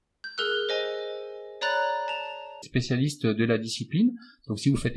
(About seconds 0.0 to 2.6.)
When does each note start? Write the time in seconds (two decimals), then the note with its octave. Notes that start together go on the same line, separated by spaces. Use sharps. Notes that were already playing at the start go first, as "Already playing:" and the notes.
0.24 G6
0.38 G#4 A#4 E6 F#6
0.69 C5 D#5 G#5
1.61 C#5 D5 A#5 B5 F#6 A6
2.08 A5 F7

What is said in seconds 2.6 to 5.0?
spécialiste de la discipline. Donc si vous faites